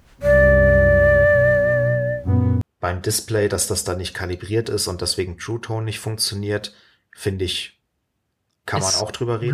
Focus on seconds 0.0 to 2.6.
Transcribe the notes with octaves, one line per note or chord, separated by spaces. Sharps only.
C2 F#2 D5
B1
F#2 A#2 B3